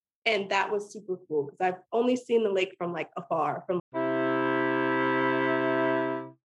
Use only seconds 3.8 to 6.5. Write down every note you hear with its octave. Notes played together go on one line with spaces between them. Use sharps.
C3 E4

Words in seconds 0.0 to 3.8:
And that was super cool because I've only seen the lake from like afar, from